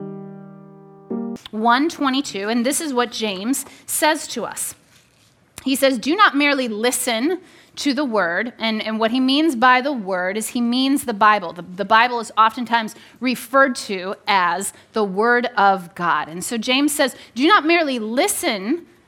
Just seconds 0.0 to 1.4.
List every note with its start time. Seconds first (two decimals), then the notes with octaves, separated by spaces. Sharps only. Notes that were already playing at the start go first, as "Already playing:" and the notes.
Already playing: D#3 G3
1.10 G3 A#3